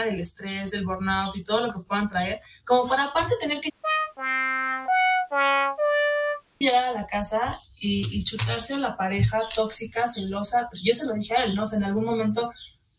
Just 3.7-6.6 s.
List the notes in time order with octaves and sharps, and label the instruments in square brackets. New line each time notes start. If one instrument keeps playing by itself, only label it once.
[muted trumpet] D#5
C4
F#5
C#4
D5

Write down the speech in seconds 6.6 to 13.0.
llegar a la casa y, y chutarse a la pareja tóxica, celosa, pero yo se lo dije a él, ¿no? O sea, en algún momento